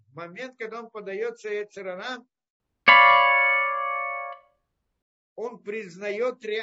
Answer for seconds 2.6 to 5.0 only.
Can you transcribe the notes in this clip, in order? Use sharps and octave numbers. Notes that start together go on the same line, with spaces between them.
C#5 D5 F5 B5